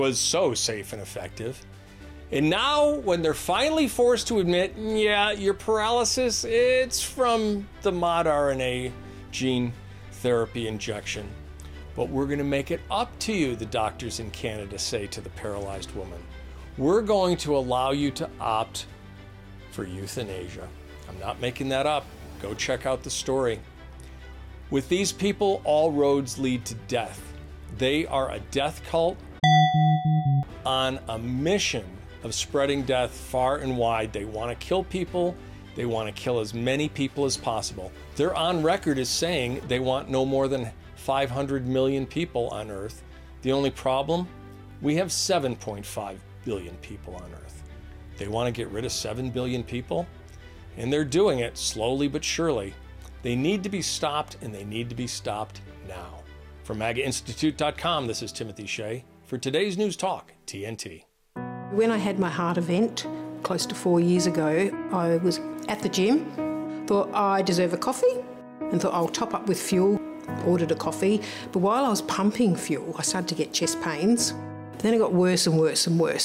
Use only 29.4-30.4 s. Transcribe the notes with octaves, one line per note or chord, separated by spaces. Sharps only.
D#3 F#5
D#3
D#3
C#3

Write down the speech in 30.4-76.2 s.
on a mission of spreading death far and wide. They want to kill people. They want to kill as many people as possible. They're on record as saying they want no more than 500 million people on Earth. The only problem? We have 7.5 billion people on Earth. They want to get rid of 7 billion people? And they're doing it slowly but surely. They need to be stopped, and they need to be stopped now. From MAGAInstitute.com, this is Timothy Shea for today's News Talk, TNT. When I had my heart event close to four years ago, I was at the gym, thought I deserve a coffee, and thought I'll top up with fuel, ordered a coffee. But while I was pumping fuel, I started to get chest pains. Then it got worse and worse and worse.